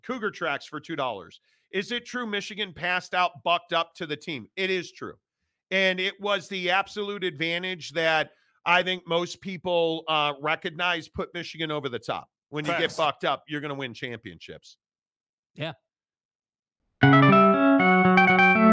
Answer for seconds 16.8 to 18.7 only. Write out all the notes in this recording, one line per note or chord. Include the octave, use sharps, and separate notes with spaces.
C#3 F#5
E5
D5
G3 E5
C#4
F#3 F#5
F#3
G5
F#3 F#5
G5
A3 E5